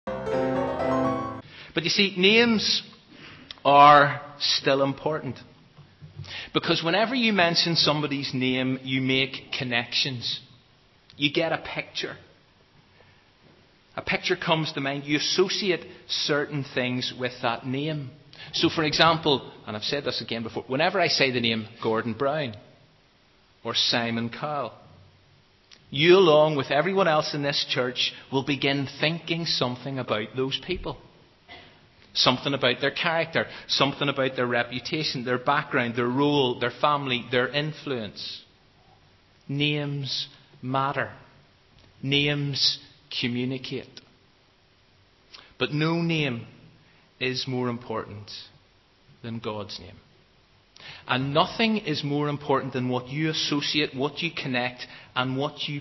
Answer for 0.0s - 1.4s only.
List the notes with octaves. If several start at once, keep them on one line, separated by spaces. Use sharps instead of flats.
C2 C5
A4
C3 F#3 C4 C5
E2 C#5
D#5
C3 E3 C4 E5
C6
A2 C#6